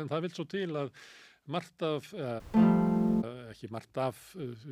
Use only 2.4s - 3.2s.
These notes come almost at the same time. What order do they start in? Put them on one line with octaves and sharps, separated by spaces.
A3 F3 D#4 G3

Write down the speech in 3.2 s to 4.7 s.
ekki margt af e,